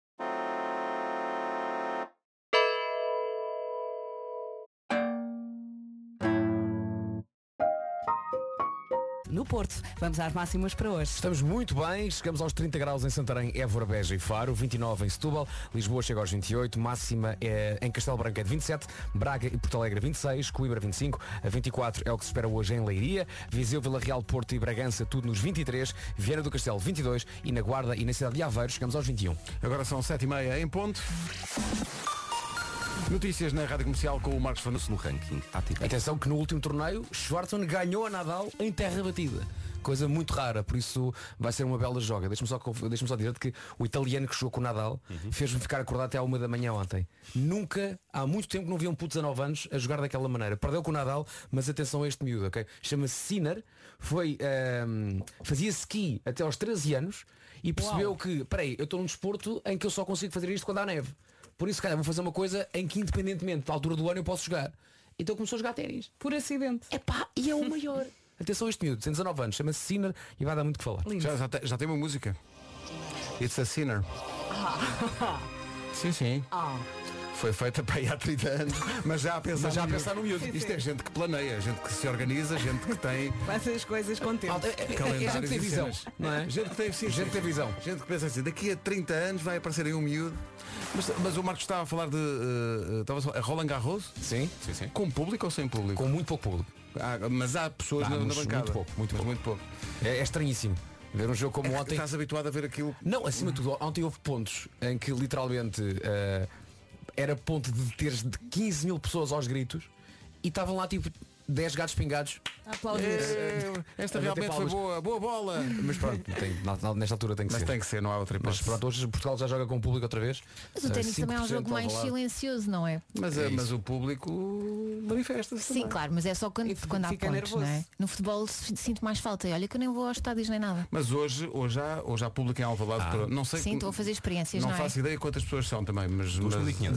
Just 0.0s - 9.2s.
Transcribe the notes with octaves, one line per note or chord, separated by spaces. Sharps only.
F#3 A3 C4 D#4 F4
A4 B4 D#5 E5 B5
A#3 D5 F#5 G5
F#2 A2 E4
D#5 F5 G5
A#5 C6 D#6
C5
C#6
C5 A#5